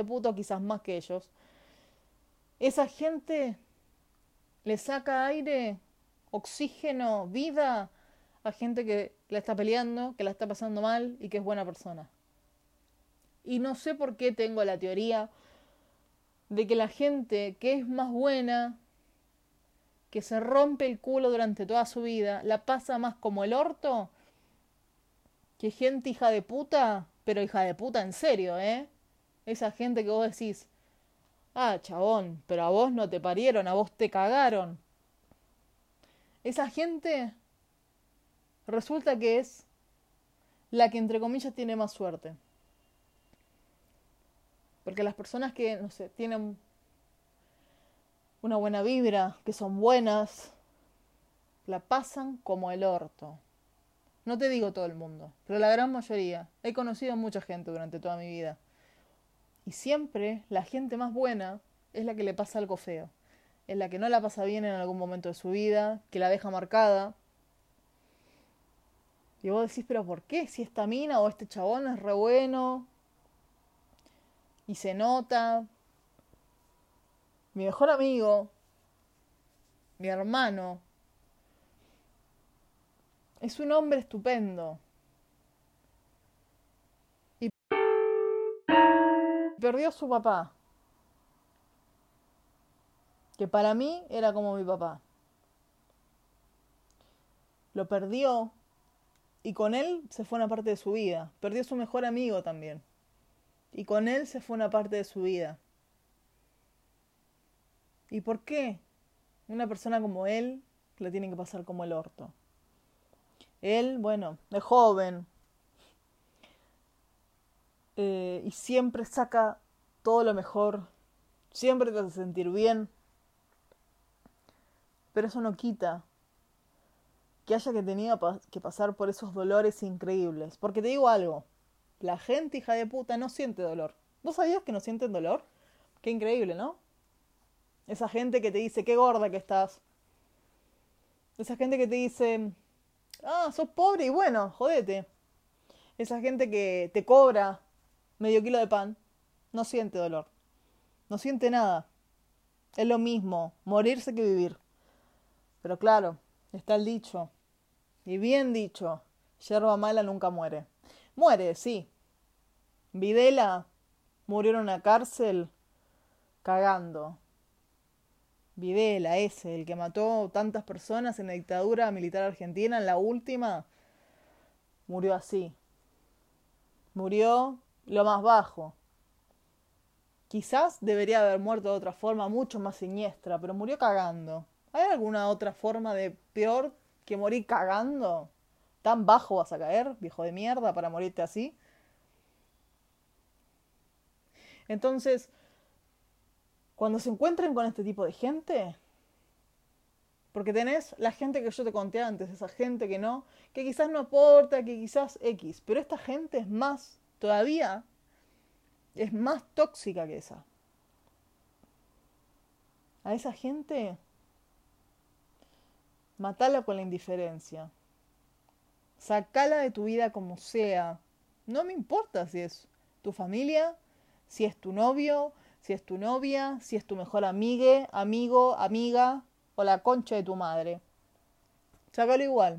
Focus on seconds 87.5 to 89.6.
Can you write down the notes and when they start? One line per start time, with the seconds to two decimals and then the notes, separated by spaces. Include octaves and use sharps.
87.72 G4 A4
88.69 D#4 E4 C#5 A#5